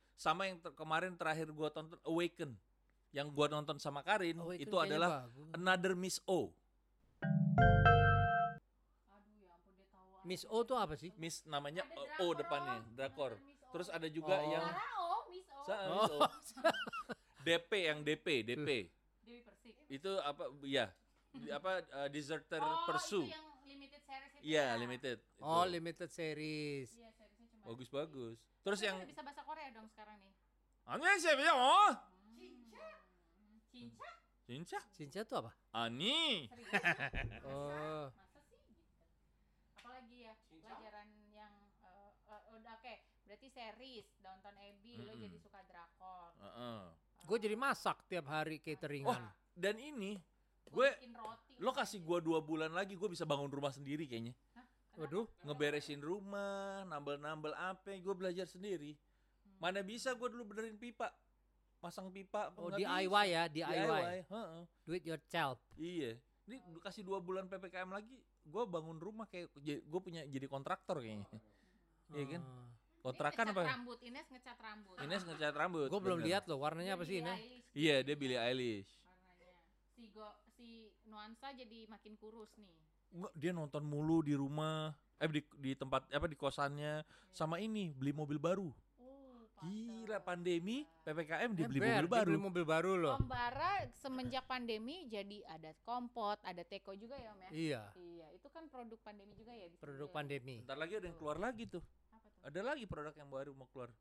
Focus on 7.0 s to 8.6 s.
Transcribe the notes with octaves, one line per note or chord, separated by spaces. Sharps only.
D3 E3 G3
G1 B2 A4 C5 F5 G6
A#4 F5 E6 G6